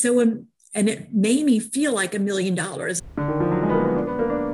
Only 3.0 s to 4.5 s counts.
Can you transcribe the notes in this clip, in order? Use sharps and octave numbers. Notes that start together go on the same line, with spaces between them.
D3
D#3
F3
F#3
G#3
B3
A#3
B3
D4
B3
A#3
D4